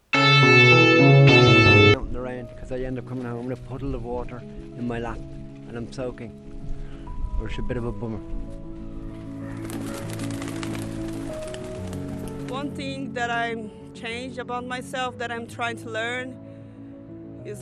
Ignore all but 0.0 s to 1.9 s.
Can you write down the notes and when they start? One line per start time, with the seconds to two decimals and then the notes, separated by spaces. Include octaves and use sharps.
0.14 C#3 A4
0.43 B2
0.72 E3
0.99 C#3
1.28 B2 A4
1.47 A2
1.66 G#2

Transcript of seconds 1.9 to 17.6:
out in the rain because I end up coming home with a puddle of water in my lap and I'm soaking, which is a bit of a bummer. One thing that I'm changed about myself that I'm trying to learn is